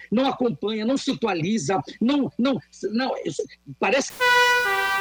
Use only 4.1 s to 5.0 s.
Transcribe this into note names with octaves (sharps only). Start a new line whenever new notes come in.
B4
G4